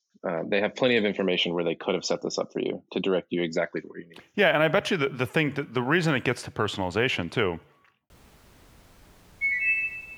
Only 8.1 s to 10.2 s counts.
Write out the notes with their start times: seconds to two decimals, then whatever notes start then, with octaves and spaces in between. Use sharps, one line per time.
9.41 C#7
9.51 B6
9.60 E7